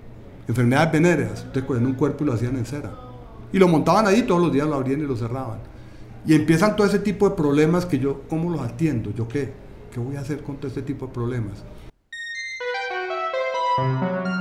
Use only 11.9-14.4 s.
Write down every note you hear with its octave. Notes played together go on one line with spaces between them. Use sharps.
A#6
C7
B4
G5
F#4
E5
C5
B5
C3
F#3
F6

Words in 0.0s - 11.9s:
Enfermedades venéreas, ustedes cogían un cuerpo y lo hacían en cera. Y lo montaban ahí, todos los días lo abrían y lo cerraban. Y empiezan todo ese tipo de problemas que yo, ¿cómo los atiendo? ¿Yo qué? ¿Qué voy a hacer con todo este tipo de problemas?